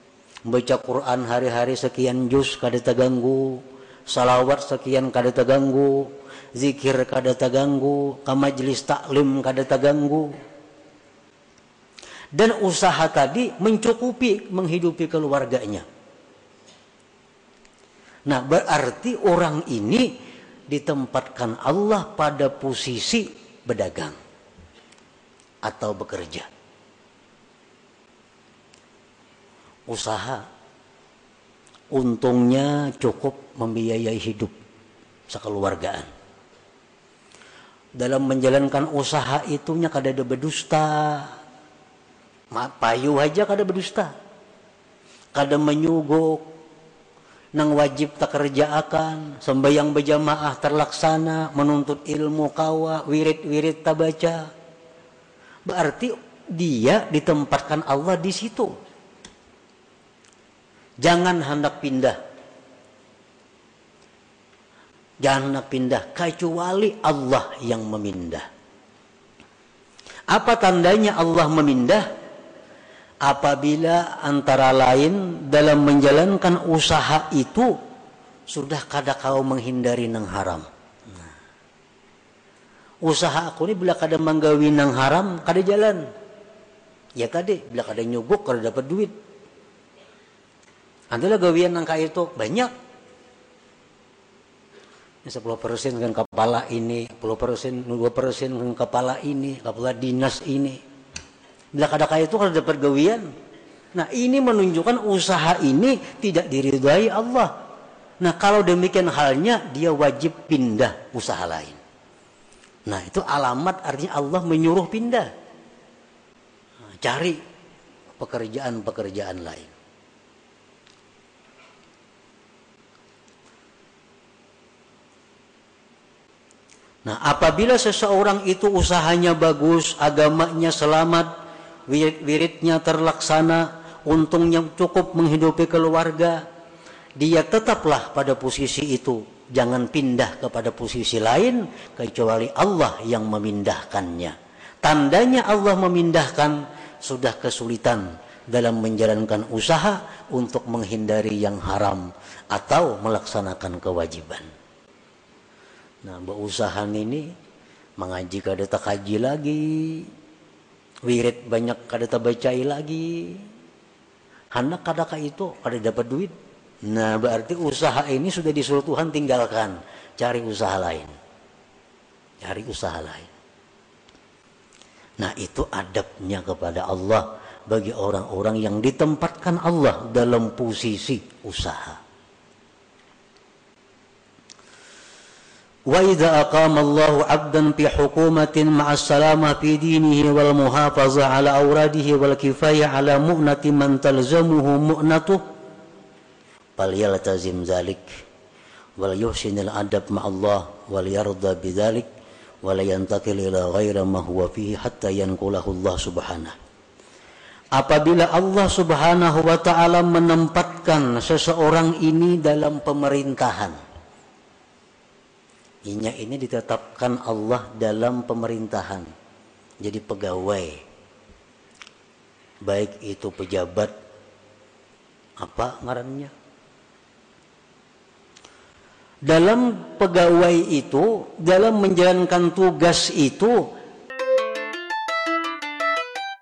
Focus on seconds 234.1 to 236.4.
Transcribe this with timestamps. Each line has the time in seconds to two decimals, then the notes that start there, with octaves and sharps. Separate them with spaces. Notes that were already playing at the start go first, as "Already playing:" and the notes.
Already playing: C4
234.19 C5
234.38 A3
234.55 D4
234.73 F4
234.90 A5
235.08 E5
235.26 E4
235.44 D4
235.62 D4
235.80 E5
235.96 B4
236.15 G5